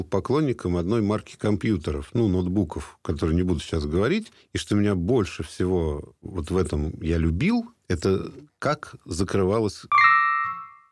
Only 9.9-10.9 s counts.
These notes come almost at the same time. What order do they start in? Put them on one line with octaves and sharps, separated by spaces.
D6 C#6 C7 A#6 E6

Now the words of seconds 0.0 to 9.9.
поклонником одной марки компьютеров, ну, ноутбуков, которые не буду сейчас говорить, и что меня больше всего вот в этом я любил, это как закрывалась